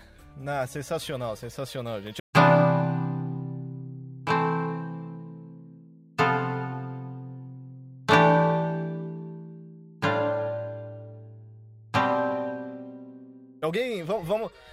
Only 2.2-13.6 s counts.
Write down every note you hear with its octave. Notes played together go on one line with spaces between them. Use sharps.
C3 E3 G3 B3 D4
E3 A3 C4
C3 F3 B3 F4 A4
E3 A3 D4 G4
A2 G3 D4 F4
B2 G3 C4 G4